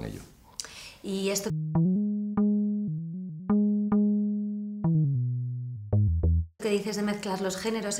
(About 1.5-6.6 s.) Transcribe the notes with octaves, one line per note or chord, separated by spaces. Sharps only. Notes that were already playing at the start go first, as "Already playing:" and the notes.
Already playing: D#3
E3
F#3
G#3
G#3
D#3
E3
F#3
D#3
F#3
G#3
G#3
E3
D#3
C#3
B2
G#2
G#2
E2
E2